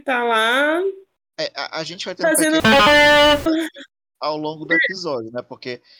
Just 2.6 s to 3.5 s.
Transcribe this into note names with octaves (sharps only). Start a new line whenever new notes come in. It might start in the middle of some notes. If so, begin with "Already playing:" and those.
A3
C#4
G#3
D4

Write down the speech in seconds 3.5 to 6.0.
um ao longo do episódio, né? Porque